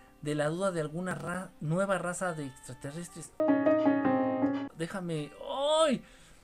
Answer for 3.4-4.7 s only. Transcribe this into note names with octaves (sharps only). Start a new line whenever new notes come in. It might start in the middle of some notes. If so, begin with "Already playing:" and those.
Already playing: D#4
C#4
D#4
C#4
C4
C#4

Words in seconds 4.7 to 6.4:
Déjame. ¡Ay!